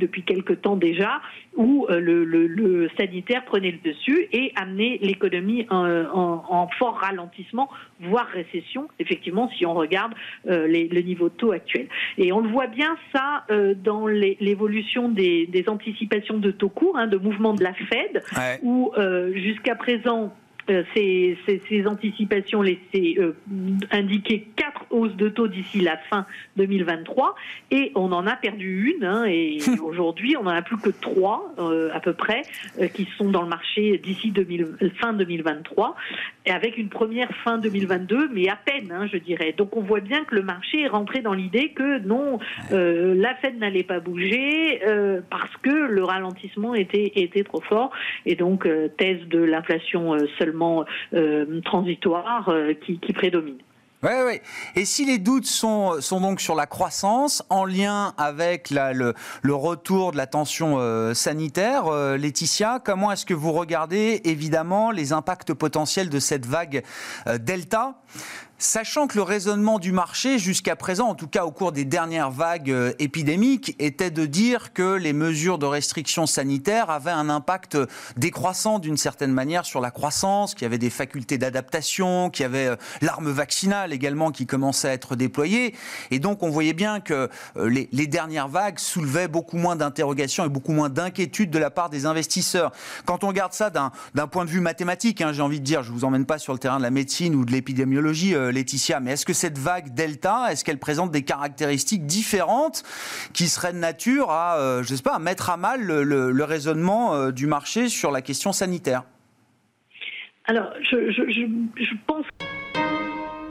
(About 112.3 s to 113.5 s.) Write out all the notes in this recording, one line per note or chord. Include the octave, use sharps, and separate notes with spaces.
C#5
D#4 C5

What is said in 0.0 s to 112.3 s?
depuis quelque temps déjà, où le, sanitaire prenait le dessus et amenait l'économie en, en, fort ralentissement, voire récession. Effectivement, si on regarde les le niveau de taux actuel. Et on le voit bien ça euh, dans l'évolution des, des, anticipations de taux courts, hein, de mouvement de la Fed, ouais. où euh, jusqu'à présent euh, ces, ces, ces, anticipations laissaient euh, indiquer quatre hausses de taux d'ici la fin 2023 et on en a perdu une hein, et aujourd'hui on en a plus que trois euh, à peu près euh, qui sont dans le marché d'ici fin 2023 et avec une première fin 2022 mais à peine hein, je dirais. Donc on voit bien que le marché est rentré dans l'idée que non la Fed n'allait pas bouger parce que le ralentissement était était trop fort. Et donc thèse de l'inflation seulement euh, transitoire euh, qui, prédomine. Oui, oui. Et si les doutes sont, sont donc sur la croissance, en lien avec le, le, retour de la tension euh, sanitaire, Laetitia, comment est-ce que vous regardez évidemment les impacts potentiels de cette vague Delta? Sachant que le raisonnement du marché jusqu'à présent, en tout cas au cours des dernières vagues euh, épidémiques, était de dire que les mesures de restriction sanitaire avaient un impact décroissant d'une certaine manière sur la croissance, qu'il y avait des facultés d'adaptation, qu'il y avait euh, l'arme vaccinale également qui commençait à être déployée. Et donc on voyait bien que euh, les, dernières vagues soulevaient beaucoup moins d'interrogations et beaucoup moins d'inquiétudes de la part des investisseurs. Quand on regarde ça d'un point de vue mathématique, hein, j'ai envie de dire, je vous emmène pas sur le terrain de la médecine ou de l'épidémiologie, Laetitia, mais est-ce que cette vague Delta, est-ce qu'elle présente des caractéristiques différentes qui seraient de nature à, euh, je sais pas, à mettre à mal le, raisonnement euh, du marché sur la question sanitaire? Alors, je, je, je, pense